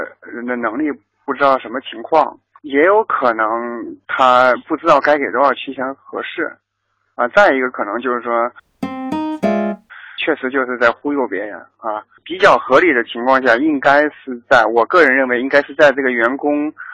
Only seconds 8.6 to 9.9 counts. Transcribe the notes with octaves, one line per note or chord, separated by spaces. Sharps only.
C4
D#4
G#3 F4 D5 E5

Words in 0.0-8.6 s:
人的能力不知道什么情况。也有可能他不知道该给多少期权合适，啊，再一个可能就是说，